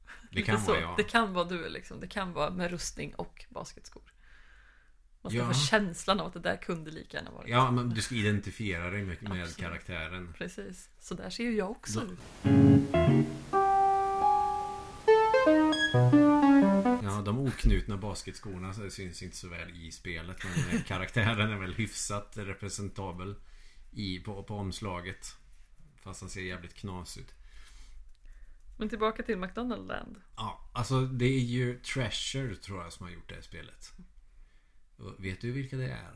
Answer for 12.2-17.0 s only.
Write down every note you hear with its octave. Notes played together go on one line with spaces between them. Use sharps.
G2 A#2 D3 A3 C#4 G#4
E2 F4 E5
C#3 A#3 D#4 G4
G4
G#5
A4
C5
D#4
G#6
B2
D4
C#4
G3
B3